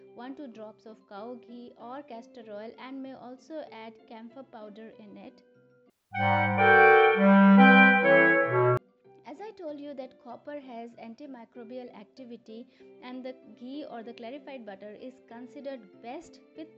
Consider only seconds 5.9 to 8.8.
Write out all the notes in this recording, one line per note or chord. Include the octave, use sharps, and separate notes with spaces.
G#2 G3 F#5 G5
F#4 A4 A#4 D5 F#5 G5
G3
C4 B4 G5
E3 E4 A4 B4 C#5
B2